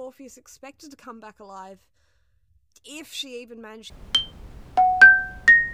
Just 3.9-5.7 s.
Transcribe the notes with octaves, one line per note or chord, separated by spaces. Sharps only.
G7
F#5
G6
A#6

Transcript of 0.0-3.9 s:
Orpheus expected to come back alive. If she even managed